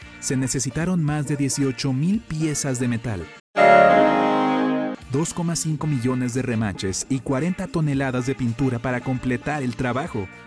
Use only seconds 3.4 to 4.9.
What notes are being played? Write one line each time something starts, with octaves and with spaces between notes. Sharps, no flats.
D2 F#3 G#3 D4 D#5 F5
D#3 G#3 C4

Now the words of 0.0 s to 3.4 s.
Se necesitaron más de 18.000 piezas de metal,